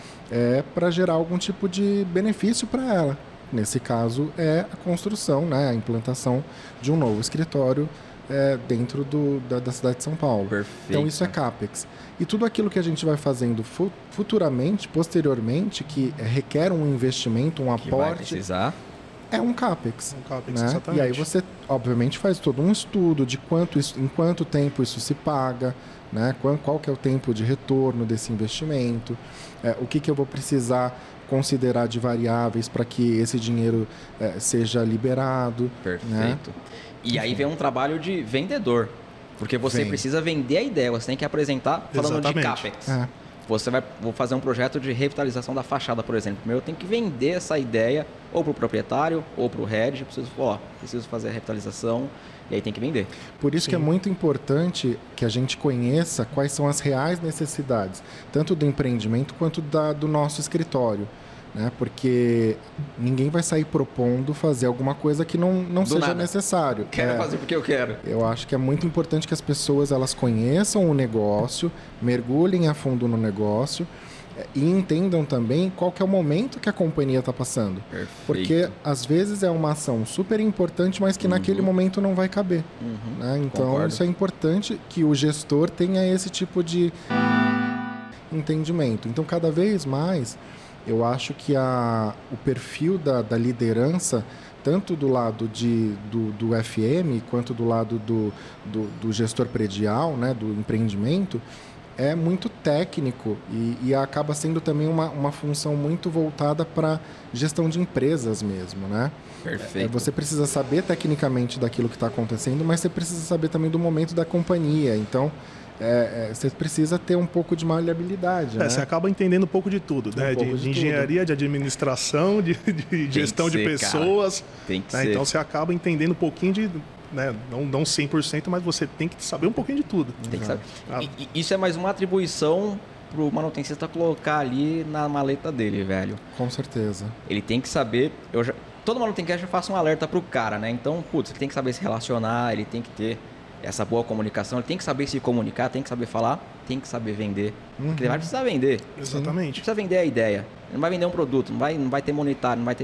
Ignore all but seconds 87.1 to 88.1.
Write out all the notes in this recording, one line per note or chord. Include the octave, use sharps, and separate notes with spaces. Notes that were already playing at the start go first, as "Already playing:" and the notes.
Already playing: A2 E3 B3 E4 G4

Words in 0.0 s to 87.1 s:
é, para gerar algum tipo de benefício para ela. Nesse caso, é a construção, né, a implantação de um novo escritório é, dentro do, da, da, cidade de São Paulo. Perfeito. Então, isso é CAPEX. E tudo aquilo que a gente vai fazendo fu futuramente, posteriormente, que requer um investimento, um que aporte. É um CAPEX. Um CAPEX, né? exatamente. E aí você, obviamente, faz todo um estudo de quanto isso, em quanto tempo isso se paga, né? qual, qual que é o tempo de retorno desse investimento, é, o que, que eu vou precisar considerar de variáveis para que esse dinheiro é, seja liberado. Né? Perfeito. Né? E aí vem um trabalho de vendedor. Porque você vem. precisa vender a ideia, você tem que apresentar falando Exatamente. de CAPEX. É. Você vai vou fazer um projeto de revitalização da fachada, por exemplo. Primeiro eu tenho que vender essa ideia ou para o proprietário ou para o head. Preciso, ó, preciso fazer a revitalização e aí tem que vender. Por isso Sim. que é muito importante que a gente conheça quais são as reais necessidades, tanto do empreendimento quanto da, do nosso escritório né? Porque ninguém vai sair propondo fazer alguma coisa que não, não seja nada. necessário. Quero é, fazer porque eu quero. Eu acho que é muito importante que as pessoas elas conheçam o negócio, mergulhem a fundo no negócio é, e entendam também qual que é o momento que a companhia está passando. Perfeito. Porque às vezes é uma ação super importante, mas que uhum. naquele momento não vai caber. Uhum. Né? Então Concordo. isso é importante que o gestor tenha esse tipo de